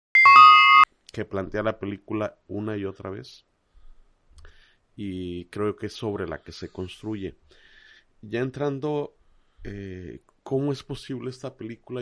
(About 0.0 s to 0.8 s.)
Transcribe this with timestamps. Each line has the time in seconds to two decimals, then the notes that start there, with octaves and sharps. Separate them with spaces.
0.15 C7
0.25 C#6
0.36 D#6